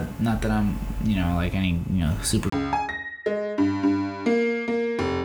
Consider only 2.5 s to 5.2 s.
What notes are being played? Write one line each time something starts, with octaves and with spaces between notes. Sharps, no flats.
C#2
G#5
A#6
G#3
G2
G2
A#3
A#3
F1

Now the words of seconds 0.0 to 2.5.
I not that I'm you know like any you know super